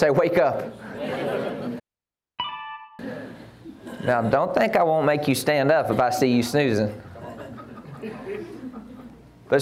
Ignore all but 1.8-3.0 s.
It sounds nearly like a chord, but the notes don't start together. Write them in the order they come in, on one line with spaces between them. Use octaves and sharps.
B5 D6 A5